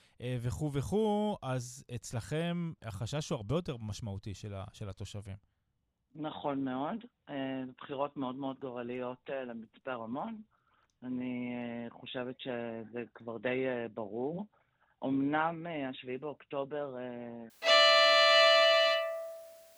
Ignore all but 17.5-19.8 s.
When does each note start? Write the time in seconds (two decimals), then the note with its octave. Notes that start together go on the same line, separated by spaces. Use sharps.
17.63 D5 E5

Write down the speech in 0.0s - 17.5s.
וכו' וכו', אז אצלכם החשש הוא הרבה יותר משמעותי של התושבים. נכון מאוד. אה, בחירות מאוד מאוד גורליות אה, למצפה רמון. אני אה, חושבת שזה כבר די ברור. אמנם השביעי באוקטובר,